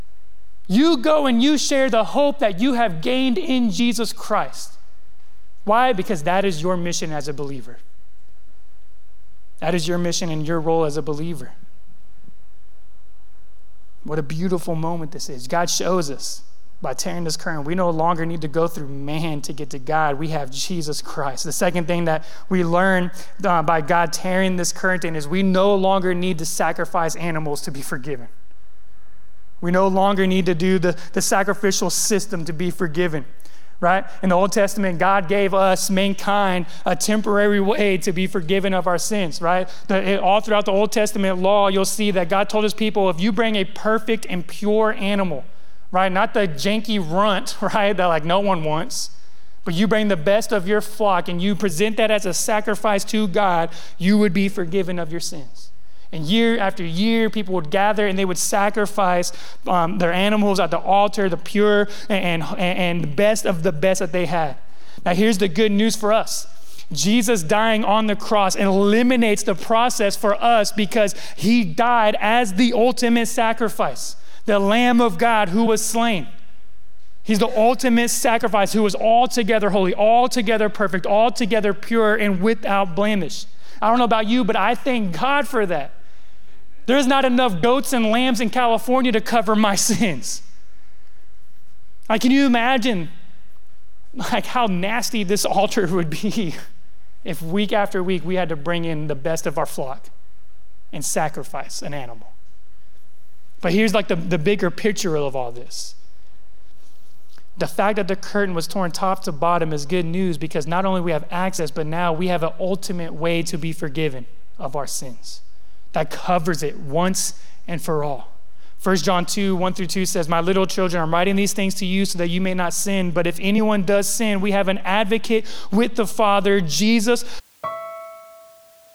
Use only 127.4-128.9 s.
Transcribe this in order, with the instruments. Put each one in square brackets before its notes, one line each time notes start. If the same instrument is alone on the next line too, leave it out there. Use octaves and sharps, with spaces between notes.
[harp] E5 C#6